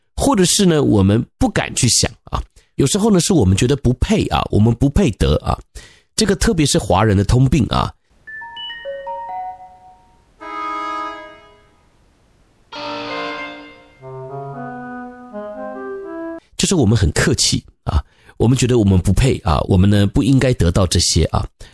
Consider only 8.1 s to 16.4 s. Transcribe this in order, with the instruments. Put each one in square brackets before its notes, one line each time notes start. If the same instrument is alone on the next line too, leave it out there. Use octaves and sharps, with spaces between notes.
[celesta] A6
A#5
F#7
A#6
C#5
A#5
F#5
[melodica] D#4 E4 [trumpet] G#4
[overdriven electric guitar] D4 A#4
[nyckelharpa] C5 F5
[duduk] C3
C#3
B3
G#3
C4
G4
E4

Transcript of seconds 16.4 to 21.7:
就是我们很客气啊，我们觉得我们不配啊，我们呢不应该得到这些啊。